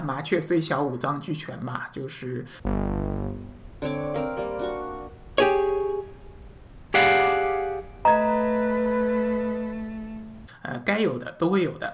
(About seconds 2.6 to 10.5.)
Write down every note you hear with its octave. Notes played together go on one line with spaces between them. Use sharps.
G1
D3 C4 C#5 D6
C4 A#4 F5
G3 A#3 D5
D4 F#4 C#6
G4 G#4 C#5
G4 G#4 D5 F5 F#5
A3 B4 D#5 A#5 G#6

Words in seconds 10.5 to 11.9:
呃，该有的都会有的。